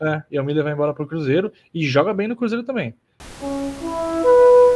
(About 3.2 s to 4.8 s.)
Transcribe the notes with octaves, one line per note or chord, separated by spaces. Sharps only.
C#4
E4
B4